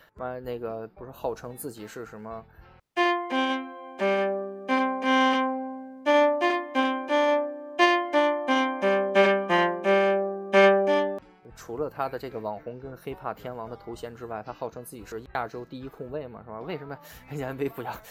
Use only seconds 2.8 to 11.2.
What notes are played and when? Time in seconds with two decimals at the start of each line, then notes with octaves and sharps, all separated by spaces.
2.97 F4
3.31 C4
3.99 G3
4.68 C4
5.03 C4
6.06 D4
6.41 F4
6.75 C4
7.09 D4
7.79 F4
8.13 D4
8.48 C4
8.82 G3
9.15 G3
9.50 F3
9.85 G3
10.53 G3
10.88 D4